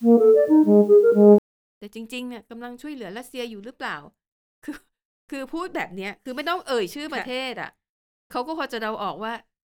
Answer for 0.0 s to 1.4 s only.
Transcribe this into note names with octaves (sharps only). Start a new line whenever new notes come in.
A#3
A4
D5
D#4
G#3
G#4
A#4
G#3